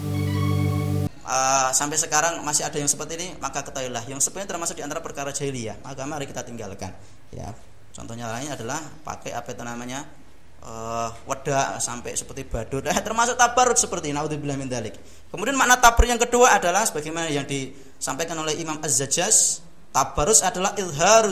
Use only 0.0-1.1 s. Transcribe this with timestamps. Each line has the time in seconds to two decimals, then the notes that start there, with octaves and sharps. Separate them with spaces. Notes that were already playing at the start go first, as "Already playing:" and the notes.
Already playing: G2 D3
0.14 C#6
0.27 B5
0.34 D3 C#6
0.75 G2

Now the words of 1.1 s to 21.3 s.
uh, sampai sekarang masih ada yang seperti ini maka ketahuilah. Yang sebenarnya termasuk di antara perkara jahiliyah. Maka mari kita tinggalkan. Ya. Contohnya lain adalah pakai apa itu namanya uh, wedak sampai seperti badut. Eh, termasuk tabarut seperti naudzubillah min dalik. Kemudian makna tabar yang kedua adalah sebagaimana yang disampaikan oleh Imam Az-Zajjaj tabarus adalah ilhar